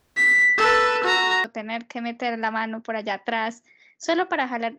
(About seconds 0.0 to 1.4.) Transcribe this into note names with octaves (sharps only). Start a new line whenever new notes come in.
B6
A4 B4
F#4 A#5